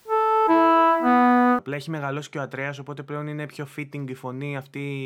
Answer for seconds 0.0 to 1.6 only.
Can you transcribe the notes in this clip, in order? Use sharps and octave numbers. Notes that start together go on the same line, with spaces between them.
A4
E4
B3